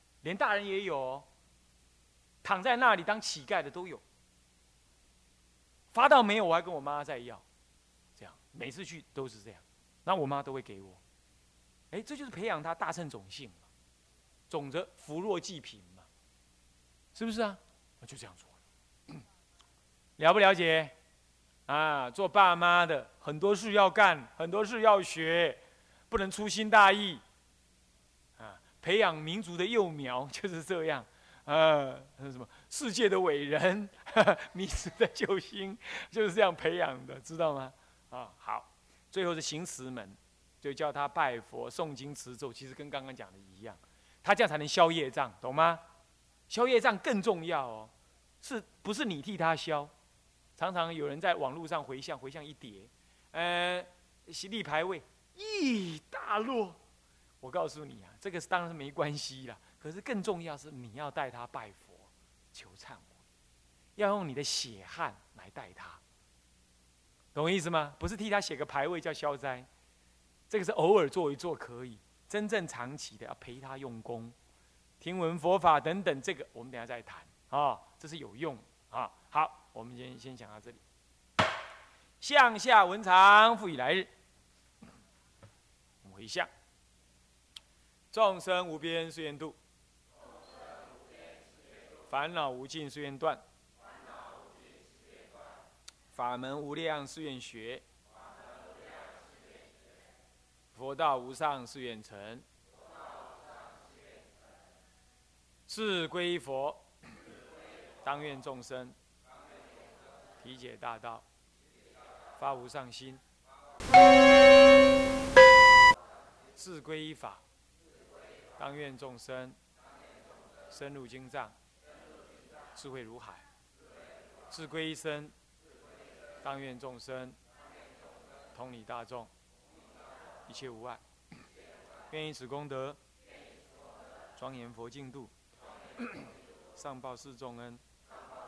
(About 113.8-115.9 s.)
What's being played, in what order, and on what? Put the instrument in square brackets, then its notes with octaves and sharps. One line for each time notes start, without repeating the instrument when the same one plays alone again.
[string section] C4 C#5 [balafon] F#5
[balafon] C5 [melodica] B5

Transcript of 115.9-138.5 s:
是归法，当愿众生深入经藏，智慧如海。是归身，当愿众生。同理大众，一切无碍。愿以此功德，庄严佛净土，上报四重恩，